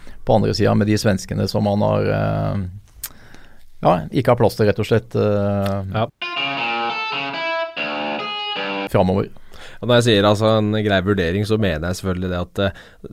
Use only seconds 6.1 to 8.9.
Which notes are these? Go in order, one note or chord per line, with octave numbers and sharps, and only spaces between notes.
F4
C#3
A#2
A4
C#3
E4
D2
G#4
G2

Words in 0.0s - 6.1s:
på andre sida med de svenskene som han har eh, Ja, ikke har plass til, rett og slett, uh, ja.